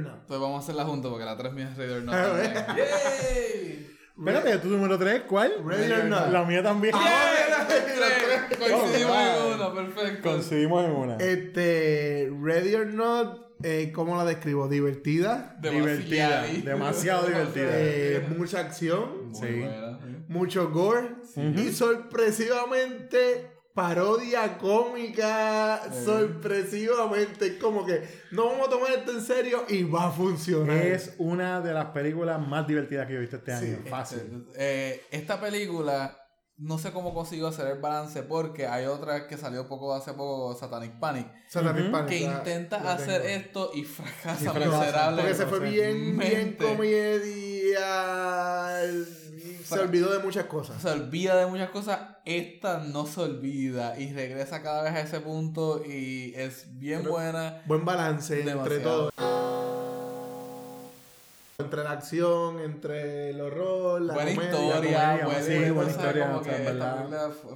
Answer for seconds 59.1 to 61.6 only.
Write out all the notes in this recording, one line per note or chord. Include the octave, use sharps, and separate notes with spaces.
C3 E3 F#3 G#3